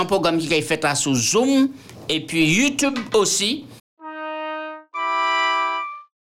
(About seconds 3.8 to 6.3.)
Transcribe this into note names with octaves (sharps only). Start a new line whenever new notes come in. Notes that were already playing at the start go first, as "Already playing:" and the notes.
D#4
E4 G4 B5 D6